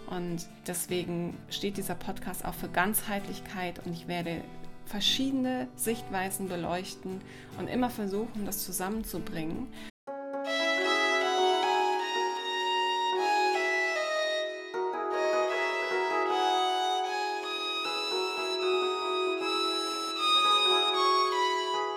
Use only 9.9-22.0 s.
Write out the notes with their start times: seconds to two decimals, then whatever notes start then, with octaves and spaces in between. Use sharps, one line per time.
10.07 C#4
10.33 C#4
10.47 E5
10.59 E4
10.77 F#4
10.85 E4 G#4 E5
11.11 E4
11.24 E4 F#5
11.37 D#4 F#4
11.52 E4
11.62 D#4 F#4 G#5
12.02 A#5
12.15 F#4 A#4
12.40 A#5
13.12 F#4
13.18 E4 G#4 G#5
13.57 E5
13.96 D#5
14.74 F#4 A#4
14.93 E4 G#4
15.13 A#4 C#5 D#5
15.24 C#5
15.33 G#4 B4
15.52 A#4 C#5 E5
15.82 B4
15.91 F#4 A#4
16.10 E4 G#4
16.29 G#4 B4 F#5
17.07 G#5
17.46 D#6
17.85 G#4 B4 E6
18.11 F#4 A#4
18.37 E4 G#4
18.62 F#4 D#6
18.73 G#4
18.81 D#4 F#4
19.02 E4
19.15 F#4
19.27 E4
19.40 E4 G#4 E6
20.19 D#6
20.35 C#5
20.44 G#4 B4
20.65 F#4
20.70 E4 G#4
20.96 C#6
21.35 B5
21.73 G#4 B4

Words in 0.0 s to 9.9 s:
Und deswegen steht dieser Podcast auch für Ganzheitlichkeit und ich werde verschiedene Sichtweisen beleuchten und immer versuchen, das zusammenzubringen